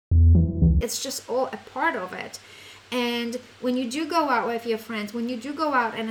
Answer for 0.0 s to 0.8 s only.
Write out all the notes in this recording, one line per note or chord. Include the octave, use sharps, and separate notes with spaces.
E2
E3
C#2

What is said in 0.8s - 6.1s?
It's just all a part of it. And when you do go out with your friends when you do go out and